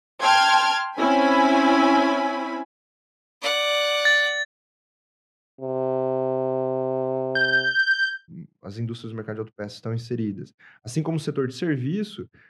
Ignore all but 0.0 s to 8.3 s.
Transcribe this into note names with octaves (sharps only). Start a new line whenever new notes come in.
G5 A5 C6 F6 G#6
C4 C#4 E4 G#5 B5
D5 F#5
A6
C3
G6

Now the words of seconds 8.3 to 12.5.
as indústrias do mercado de autopeças estão inseridas, assim como o setor de serviço,